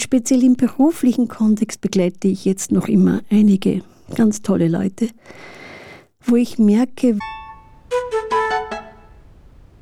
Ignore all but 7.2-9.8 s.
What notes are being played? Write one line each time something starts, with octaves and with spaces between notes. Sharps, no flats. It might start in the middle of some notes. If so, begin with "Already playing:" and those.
Already playing: A5 C#6
B4
A4
A4 G#5 B5
F#5 A5
E5 G#5